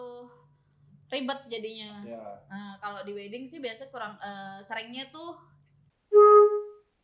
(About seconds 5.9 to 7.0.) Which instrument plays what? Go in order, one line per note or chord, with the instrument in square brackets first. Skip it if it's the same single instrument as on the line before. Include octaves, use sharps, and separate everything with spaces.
[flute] G#4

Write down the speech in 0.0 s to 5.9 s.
tuh ribet jadinya. Ya. nah kalau di wedding sih biasa kurang eh, seringnya tuh